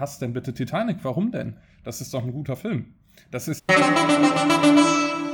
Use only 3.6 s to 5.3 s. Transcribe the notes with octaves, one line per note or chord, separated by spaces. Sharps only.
F#3
D4
C4
E4
D4
C4
D4
E4
D4
E4